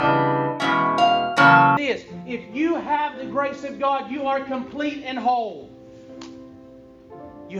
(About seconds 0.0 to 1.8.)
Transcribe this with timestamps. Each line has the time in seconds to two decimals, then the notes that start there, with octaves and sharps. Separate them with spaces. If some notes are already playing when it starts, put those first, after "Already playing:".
Already playing: C#3 E3 G3 B3 D4 D#5
0.60 E2 B2 G#3 C#4 E5
0.98 F5
1.37 E2 C#3 F#3 A#3 C#4 A5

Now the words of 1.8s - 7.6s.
this if you have the grace of God, you are complete and whole. You